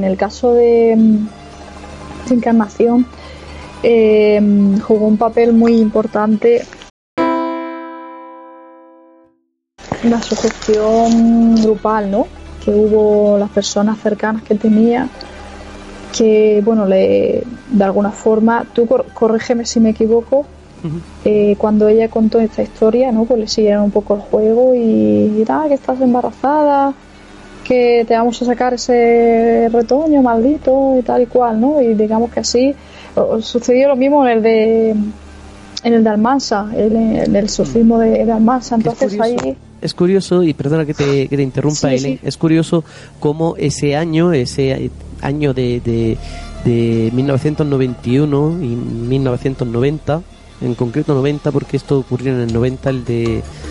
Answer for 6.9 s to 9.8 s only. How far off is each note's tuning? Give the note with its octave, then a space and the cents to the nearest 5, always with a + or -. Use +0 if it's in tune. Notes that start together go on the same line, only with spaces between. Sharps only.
C4 +0 E4 +0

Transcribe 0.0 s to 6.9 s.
En el caso de, de Encarnación, eh, jugó un papel muy importante